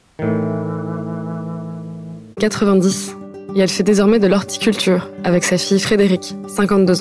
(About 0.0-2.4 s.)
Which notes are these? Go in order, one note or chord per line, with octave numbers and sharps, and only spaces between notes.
A2 D#3 E3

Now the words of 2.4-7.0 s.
90, et elle fait désormais de l'horticulture avec sa fille Frédéric, 52